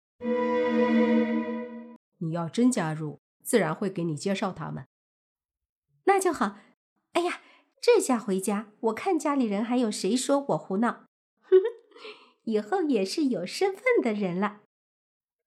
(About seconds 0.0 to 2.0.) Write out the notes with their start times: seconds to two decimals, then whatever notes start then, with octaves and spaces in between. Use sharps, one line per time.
0.22 A#3 D#4 B4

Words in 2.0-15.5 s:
你要真加入，自然会给你介绍他们。”那就好。哎呀，这下回家，我看家里人还有谁说我胡闹？以后也是有身份的人了。